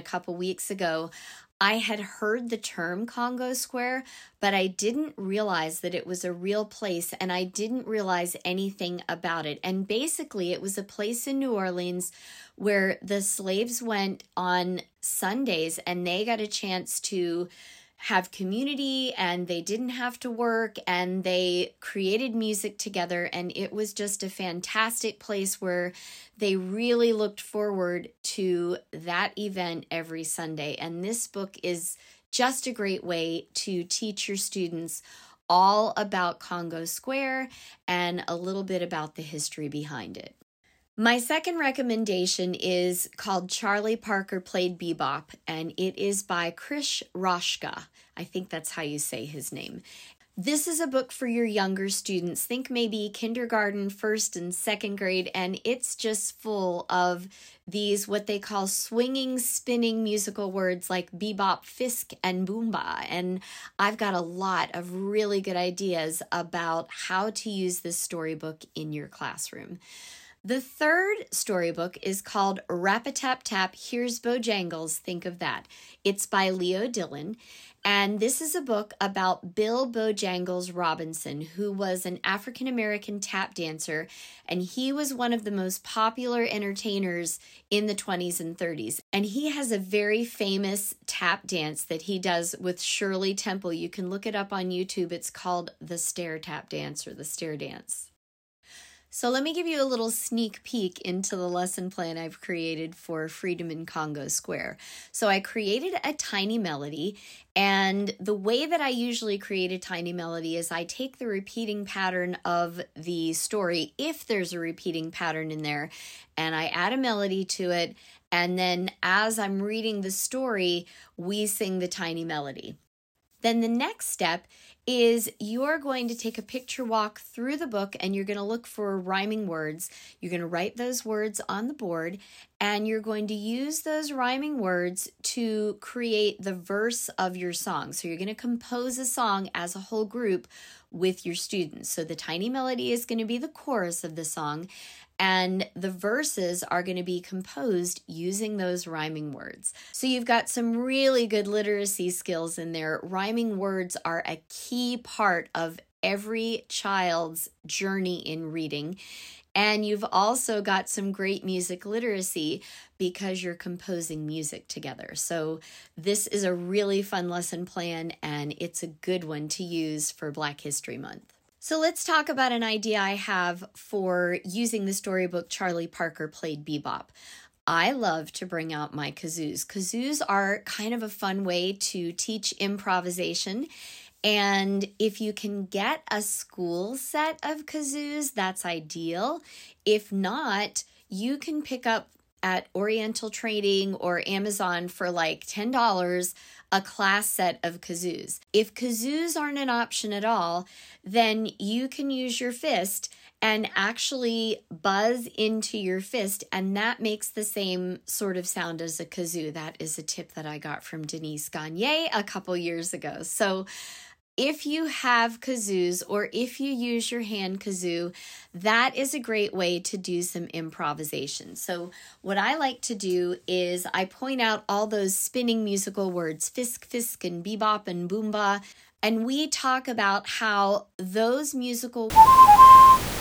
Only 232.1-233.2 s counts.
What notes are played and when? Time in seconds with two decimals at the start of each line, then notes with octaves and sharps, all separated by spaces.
232.16 A5
232.26 C6
232.37 C6
232.47 G#5
232.58 C6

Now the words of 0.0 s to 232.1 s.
couple weeks ago, I had heard the term Congo Square, but I didn't realize that it was a real place and I didn't realize anything about it. And basically, it was a place in New Orleans where the slaves went on Sundays and they got a chance to have community and they didn't have to work and they created music together and it was just a fantastic place where they really looked forward to that event every Sunday and this book is just a great way to teach your students all about Congo Square and a little bit about the history behind it. My second recommendation is called Charlie Parker Played Bebop, and it is by Krish Raschka. I think that's how you say his name. This is a book for your younger students. Think maybe kindergarten, first, and second grade, and it's just full of these what they call swinging, spinning musical words like bebop, fisk, and boomba. And I've got a lot of really good ideas about how to use this storybook in your classroom. The third storybook is called Rap a Tap Tap, Here's Bojangles, Think of That. It's by Leo Dillon, and this is a book about Bill Bojangles Robinson, who was an African American tap dancer, and he was one of the most popular entertainers in the 20s and 30s. And he has a very famous tap dance that he does with Shirley Temple. You can look it up on YouTube. It's called the Stair Tap Dance or the Stair Dance. So let me give you a little sneak peek into the lesson plan I've created for Freedom in Congo Square. So I created a tiny melody, and the way that I usually create a tiny melody is I take the repeating pattern of the story, if there's a repeating pattern in there, and I add a melody to it. And then as I'm reading the story, we sing the tiny melody. Then the next step is you're going to take a picture walk through the book and you're going to look for rhyming words. You're going to write those words on the board and you're going to use those rhyming words to create the verse of your song. So you're going to compose a song as a whole group with your students. So the tiny melody is going to be the chorus of the song and the verses are going to be composed using those rhyming words. So you've got some really good literacy skills in there. Rhyming words are a key part of every child's journey in reading. And you've also got some great music literacy because you're composing music together. So, this is a really fun lesson plan, and it's a good one to use for Black History Month. So let's talk about an idea I have for using the storybook Charlie Parker Played Bebop. I love to bring out my kazoos. Kazoos are kind of a fun way to teach improvisation. And if you can get a school set of kazoos, that's ideal. If not, you can pick up at Oriental Trading or Amazon for like $10 a class set of kazoos. If kazoos aren't an option at all, then you can use your fist and actually buzz into your fist, and that makes the same sort of sound as a kazoo. That is a tip that I got from Denise Gagne a couple years ago. So, if you have kazoos or if you use your hand kazoo, that is a great way to do some improvisation. So, what I like to do is I point out all those spinning musical words fisk, fisk, and bebop and boomba. And we talk about how those musical